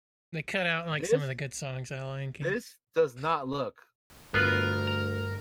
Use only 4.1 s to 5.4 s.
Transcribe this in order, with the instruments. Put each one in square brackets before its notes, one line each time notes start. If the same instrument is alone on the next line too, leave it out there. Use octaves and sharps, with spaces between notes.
[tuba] D2 [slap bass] G2 [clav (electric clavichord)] B3 F4 B4 [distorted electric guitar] A#4
[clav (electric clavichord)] A#5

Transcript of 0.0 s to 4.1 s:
They cut out like some of the good songs out of Lion King. This does not look